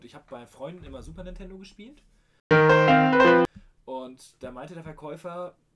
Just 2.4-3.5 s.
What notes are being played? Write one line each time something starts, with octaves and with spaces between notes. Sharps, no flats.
D#3 A#4
C5
C4 F5
B4
C5
F3 B4